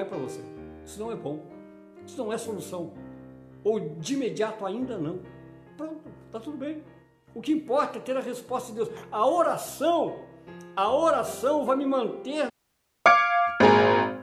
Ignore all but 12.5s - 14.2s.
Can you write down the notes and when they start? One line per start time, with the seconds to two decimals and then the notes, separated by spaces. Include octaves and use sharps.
13.06 F5 D6 F6 G#6 C#7 D7
13.60 G#1 A#2 G#4 A#5